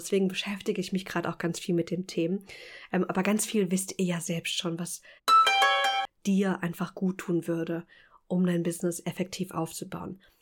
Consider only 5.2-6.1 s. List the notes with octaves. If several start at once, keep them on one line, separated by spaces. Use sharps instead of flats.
E6
G5
C#5
G5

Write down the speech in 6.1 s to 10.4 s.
dir einfach gut tun würde, um dein Business effektiv aufzubauen.